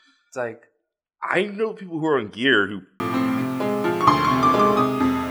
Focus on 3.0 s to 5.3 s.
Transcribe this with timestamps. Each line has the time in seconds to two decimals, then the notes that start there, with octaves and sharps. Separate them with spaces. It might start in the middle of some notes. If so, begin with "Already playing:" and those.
Already playing: A2 F3 C4 D6 D#6
3.14 C4
3.37 C3
3.60 G#3
3.84 F3
4.01 C#6
4.07 D2 C6
4.25 C#6
4.30 C3
4.43 D6
4.54 G#3
4.59 D6
4.77 C3 D#6
5.00 F2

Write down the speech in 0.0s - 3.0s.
it's like I know people who are on gear who